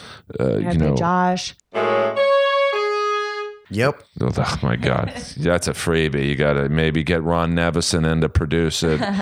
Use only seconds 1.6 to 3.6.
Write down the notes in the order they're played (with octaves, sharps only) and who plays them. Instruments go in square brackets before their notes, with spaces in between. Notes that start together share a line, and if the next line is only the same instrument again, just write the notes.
[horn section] F#2 A2 G#3
C#5
G#4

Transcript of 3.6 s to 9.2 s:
Yep. oh my God, that's a freebie. You got to maybe get Ron Nevison in to produce it.